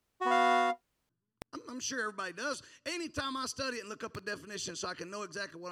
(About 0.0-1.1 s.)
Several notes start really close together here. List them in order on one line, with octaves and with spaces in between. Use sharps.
F#4 B3 F5